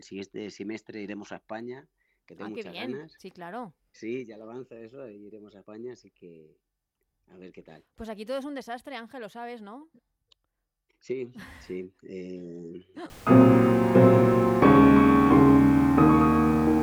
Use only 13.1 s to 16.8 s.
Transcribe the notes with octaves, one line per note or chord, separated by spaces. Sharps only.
C2 A#2 F#3 C4 D#6
C2 A#2 F#3 C4
D#2 C#3 G#3 C#6
C#6
D#2 C#3 G#3 C6
D#2 D#3 A#3 D#6
C#6
D#6
D#3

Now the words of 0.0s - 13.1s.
siguiente semestre iremos a España, que tengo ah, muchas ganas. Sí, claro. Sí, ya lo avanza eso, iremos a España, así que a ver qué tal. Pues aquí todo es un desastre, Ángel, lo sabes, ¿no? Sí, sí. Eh,